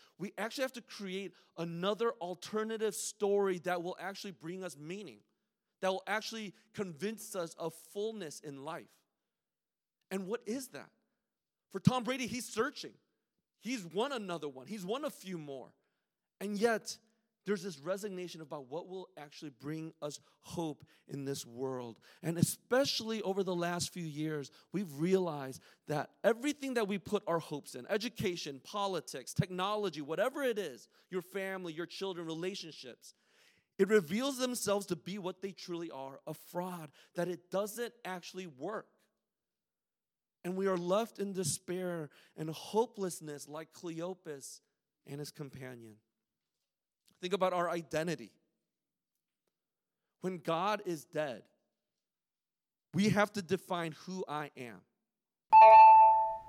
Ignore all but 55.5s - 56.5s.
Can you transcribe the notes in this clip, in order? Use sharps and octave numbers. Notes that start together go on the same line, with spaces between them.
A5
E5
A5